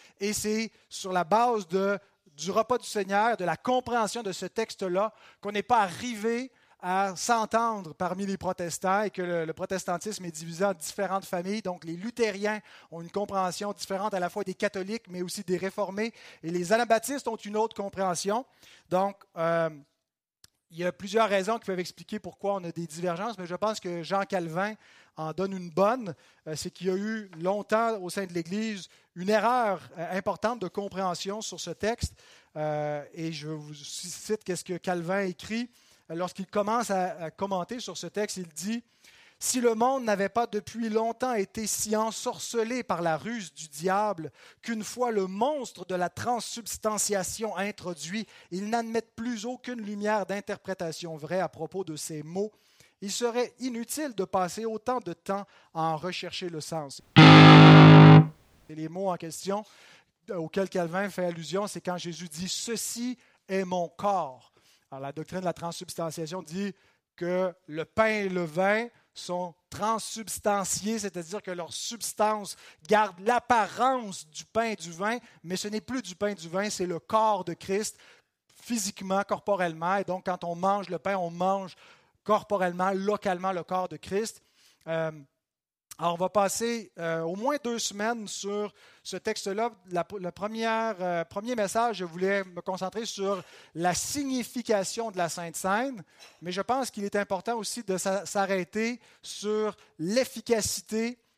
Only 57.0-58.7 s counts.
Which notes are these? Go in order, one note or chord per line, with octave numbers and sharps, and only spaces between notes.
D#3 C4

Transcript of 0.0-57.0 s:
Et c'est sur la base du repas du Seigneur, de la compréhension de ce texte-là, qu'on n'est pas arrivé à s'entendre parmi les protestants et que le, protestantisme est divisé en différentes familles. Donc les luthériens ont une compréhension différente à la fois des catholiques, mais aussi des réformés, et les anabaptistes ont une autre compréhension. Donc, euh, il y a plusieurs raisons qui peuvent expliquer pourquoi on a des divergences, mais je pense que Jean Calvin en donne une bonne. Euh, c'est qu'il y a eu longtemps au sein de l'Église une erreur euh, importante de compréhension sur ce texte. et je vous cite qu'est-ce que Calvin écrit lorsqu'il commence à, commenter sur ce texte, il dit si le monde n'avait pas depuis longtemps été si ensorcelé par la ruse du diable qu'une fois le monstre de la transsubstantiation introduit, il n'admette plus aucune lumière d'interprétation vraie à propos de ces mots, il serait inutile de passer autant de temps à en rechercher le sens.